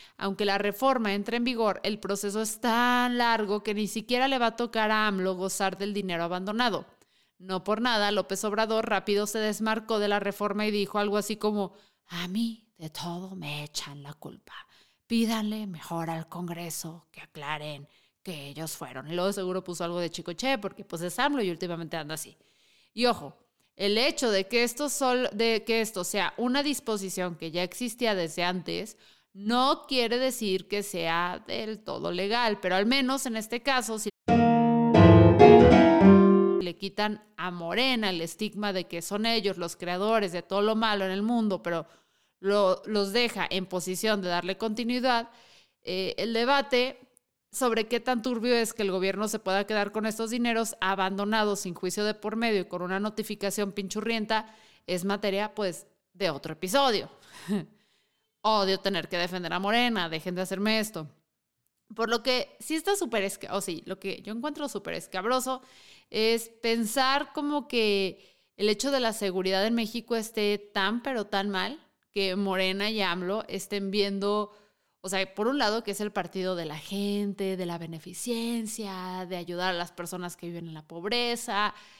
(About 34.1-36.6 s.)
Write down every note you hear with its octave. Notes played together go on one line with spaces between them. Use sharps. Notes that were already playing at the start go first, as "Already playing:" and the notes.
D#3 A#3
E2 G#2 D#3 F3 E4 A4
D#3 A#3 C4 F4 F#4 G#4
D#2 A#2 B3
C#4 D#4 E4 F#5
G3 F4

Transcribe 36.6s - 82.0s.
le quitan a Morena el estigma de que son ellos los creadores de todo lo malo en el mundo, pero los deja en posición de darle continuidad, eh, el debate sobre qué tan turbio es que el gobierno se pueda quedar con estos dineros abandonados sin juicio de por medio y con una notificación pinchurrienta es materia pues de otro episodio. Odio tener que defender a Morena, dejen de hacerme esto. Por lo que sí está súper, o sí, lo que yo encuentro súper escabroso es pensar como que el hecho de la seguridad en México esté tan pero tan mal que Morena y AMLO estén viendo o sea, por un lado, que es el partido de la gente, de la beneficencia, de ayudar a las personas que viven en la pobreza,